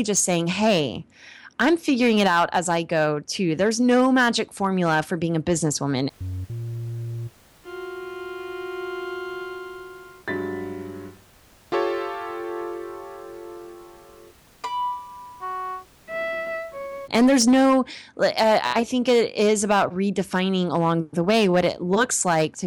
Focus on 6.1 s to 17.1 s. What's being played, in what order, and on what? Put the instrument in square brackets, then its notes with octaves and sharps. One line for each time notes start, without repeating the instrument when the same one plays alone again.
[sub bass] F#2
A#2
[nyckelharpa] F4 F#4
[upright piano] G2 F#3 G#3 A6 B6
[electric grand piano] F4 G4 A4 C#5
[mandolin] B5 D6
[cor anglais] F#4
[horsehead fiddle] E5
C#5